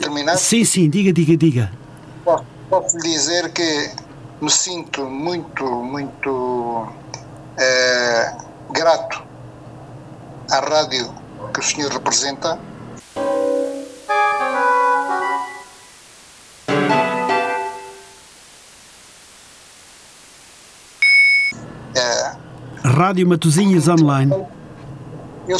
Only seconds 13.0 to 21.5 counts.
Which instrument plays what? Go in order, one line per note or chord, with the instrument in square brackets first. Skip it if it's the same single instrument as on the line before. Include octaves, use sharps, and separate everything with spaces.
[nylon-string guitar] C#4 D#4 G4 B4 C5 D#5
[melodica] G#4 D5 G#5 D6
C4 C#5 G5
C#4 B4
C#4 F#4 G4
B5
[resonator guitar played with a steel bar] D3 F#3 G3 G#4 C5 C#5
F#3 B3 B4 E5 A5
G4 B4 F5 A5
[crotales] C#7